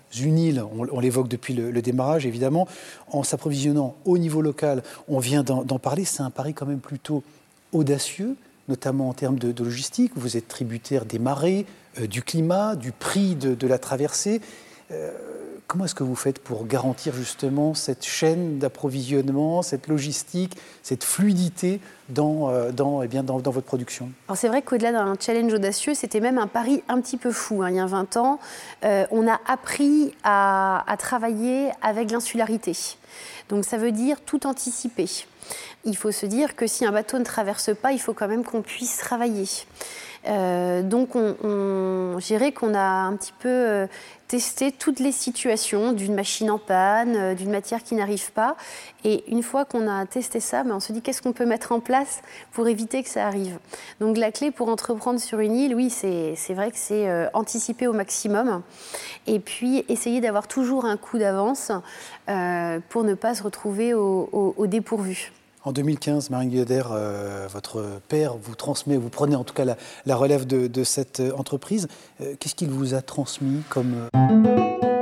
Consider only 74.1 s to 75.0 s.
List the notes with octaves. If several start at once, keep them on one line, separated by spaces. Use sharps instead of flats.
C3
A3
B3
F#4
B3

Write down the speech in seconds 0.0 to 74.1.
une île, on, l'évoque depuis le, démarrage évidemment, en s'approvisionnant au niveau local, on vient d'en parler, c'est un pari quand même plutôt audacieux, notamment en termes de, logistique. Vous êtes tributaire des marées, euh, du climat, du prix de, la traversée. Comment est-ce que vous faites pour garantir justement cette chaîne d'approvisionnement, cette logistique, cette fluidité dans, euh, eh votre production? Alors c'est vrai qu'au-delà d'un challenge audacieux, c'était même un pari un petit peu fou. Hein. Il y a 20 ans, euh, on a appris à travailler avec l'insularité. Donc ça veut dire tout anticiper. Il faut se dire que si un bateau ne traverse pas, il faut quand même qu'on puisse travailler. Euh, donc, on, on dirais qu'on a un petit peu euh, testé toutes les situations d'une machine en panne, euh, d'une matière qui n'arrive pas. Et une fois qu'on a testé ça, ben, on se dit qu'est-ce qu'on peut mettre en place pour éviter que ça arrive? Donc, la clé pour entreprendre sur une île, oui, c'est vrai que c'est anticiper au maximum. Et puis, essayer d'avoir toujours un coup d'avance pour ne pas se retrouver au, au dépourvu. En 2015, Marine Guyader, euh, votre père vous transmet, vous prenez en tout cas la, relève de, cette euh, entreprise. Euh, qu'est-ce qu'il vous a transmis comme